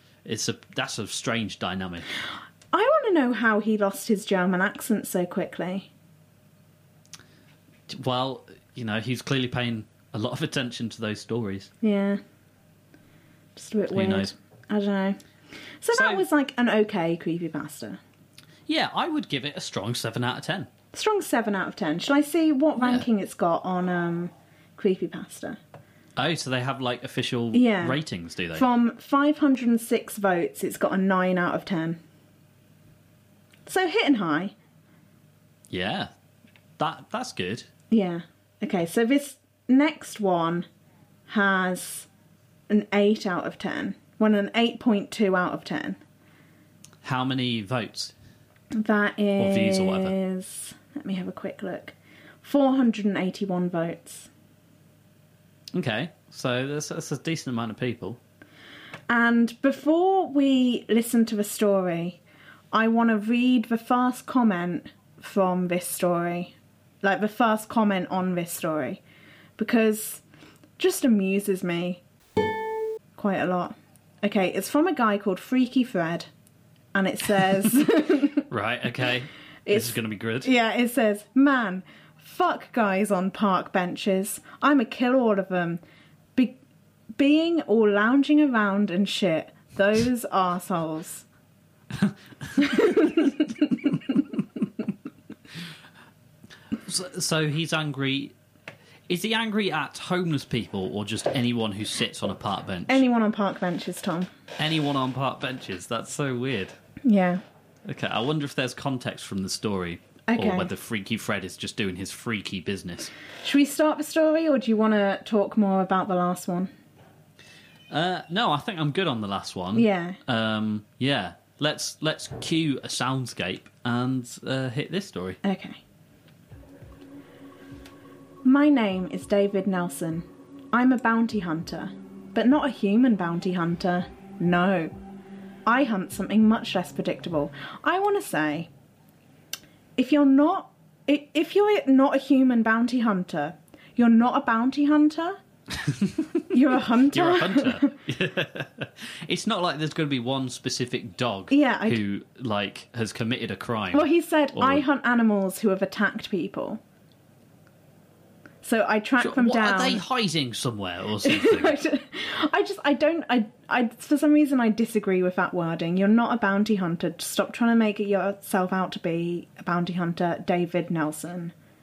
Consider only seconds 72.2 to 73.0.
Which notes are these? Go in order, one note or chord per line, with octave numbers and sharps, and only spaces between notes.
A4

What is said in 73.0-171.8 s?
quite a lot. Okay, it's from a guy called Freaky Fred. And it says. Right. Okay. It's- this is going to be good. Yeah, it says, man, fuck guys on park benches. I'ma kill all of them. Be- being all lounging around and shit. Those arseholes. So, so he's angry. Is he angry at homeless people or just anyone who sits on a park bench? Anyone on park benches, Tom? anyone on park benches. That's so weird. Yeah. Okay, I wonder if there's context from the story. Okay. Or whether Freaky Fred is just doing his freaky business. Should we start the story or do you want to talk more about the last one? Uh, no, I think I'm good on the last one. Yeah. Um, yeah. Let's let's cue a soundscape and uh, hit this story. Okay. My name is David Nelson. I'm a bounty hunter, but not a human bounty hunter. No. I hunt something much less predictable. I want to say if you're not if you're not a human bounty hunter, you're not a bounty hunter. you're a hunter. You're a hunter. it's not like there's going to be one specific dog Yeah, I d- who like has committed a crime. Well, he said, Or- I hunt animals who have attacked people. So I track Sure, them what, down. Are they hiding somewhere or something? I just, I just, I don't, I, I, for some reason, I disagree with that wording. You're not a bounty hunter. Just Stop trying to make it yourself out to be a bounty hunter, David Nelson.